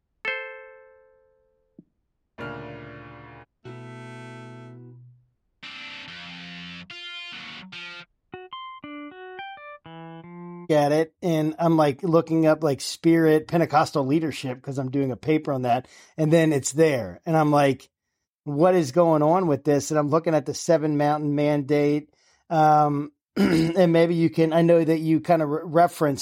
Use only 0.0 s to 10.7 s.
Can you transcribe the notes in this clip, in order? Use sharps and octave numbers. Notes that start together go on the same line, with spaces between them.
A4 C5
D2 A#2 C#3 D4 F6
B2 A3 B3 E4 F#4
C4 D4
F2
F4
D#2 F#3
F3
F#4
C6
D4
F#4
G5
D5
E3
F3